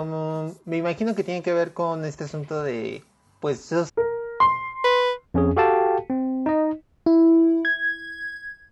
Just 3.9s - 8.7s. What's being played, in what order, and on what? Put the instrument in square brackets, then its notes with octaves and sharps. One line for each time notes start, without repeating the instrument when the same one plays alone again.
[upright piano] A#4
C6
[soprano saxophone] B4
[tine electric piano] F2 C#4 G#4
F#4 G4 A4 F5 G5 A5
C4
D#4 D#5
[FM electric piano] E4
G#6